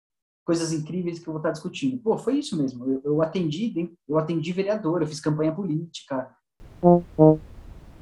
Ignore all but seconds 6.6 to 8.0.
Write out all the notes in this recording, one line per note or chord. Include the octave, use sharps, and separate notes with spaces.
F3
D#3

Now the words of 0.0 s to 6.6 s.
coisas incríveis que eu vou estar discutindo. Pô, foi isso mesmo. Eu, eu atendi, eu atendi vereador, eu fiz campanha política